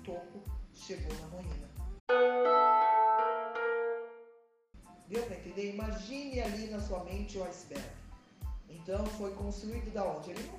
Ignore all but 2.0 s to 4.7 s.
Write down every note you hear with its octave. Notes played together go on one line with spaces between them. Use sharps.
B3 F#5
A4 E5
A3
A#3
A#3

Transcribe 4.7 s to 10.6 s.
Deu para entender? Imagine ali na sua mente o iceberg. Então foi construído da onde? Ele não